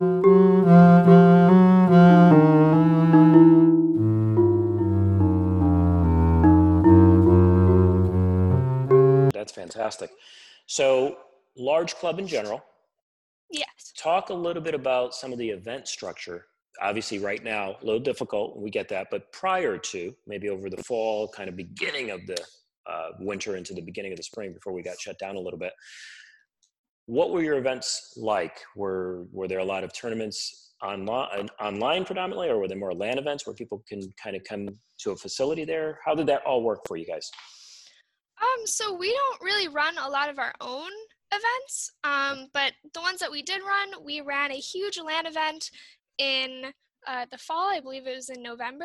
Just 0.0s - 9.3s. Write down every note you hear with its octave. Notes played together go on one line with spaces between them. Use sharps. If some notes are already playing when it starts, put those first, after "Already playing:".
Already playing: F3 F#4
F#3 G4
F3
F3 G4
F#3 F#4
F3 F#4
D#4
D#3 D4
E3 D#4
D#4
E4
A2
G#2 F4
G2 E4
F#2 D#4
F2 D4
E2
F2 D#4
F#2 E4
F#2 F4
F#4
F#2
C3
C#3 G4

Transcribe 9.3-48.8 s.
That's fantastic. So large club in general. Yes. Talk a little bit about some of the event structure. Obviously right now a little difficult we get that but prior to maybe over the fall kind of beginning of the uh, winter into the beginning of the spring before we got shut down a little bit what were your events like? Were were there a lot of tournaments online, online predominantly, or were there more LAN events where people can kind of come to a facility there? How did that all work for you guys? Um, so we don't really run a lot of our own events, um, but the ones that we did run, we ran a huge LAN event in uh, the fall. I believe it was in November.